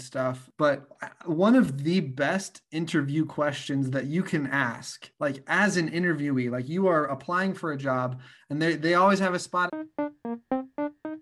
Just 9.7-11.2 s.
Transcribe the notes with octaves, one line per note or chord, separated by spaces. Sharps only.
D#4
D4
A#3
C4
D4
D#4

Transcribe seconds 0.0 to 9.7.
stuff. But uh, one of the best interview questions that you can ask, like as an interviewee, like you are applying for a job, and they they always have a spot